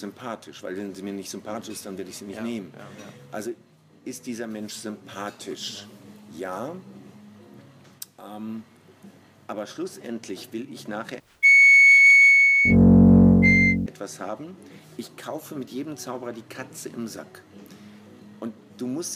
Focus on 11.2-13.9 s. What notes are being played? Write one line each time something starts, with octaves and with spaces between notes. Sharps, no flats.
C#7
F#1
C7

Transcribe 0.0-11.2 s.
sympathisch, weil wenn sie mir nicht sympathisch ist, dann werde ich sie nicht ja. nehmen. Ja, also ist dieser Mensch sympathisch? Ja. Ähm, aber schlussendlich will ich nachher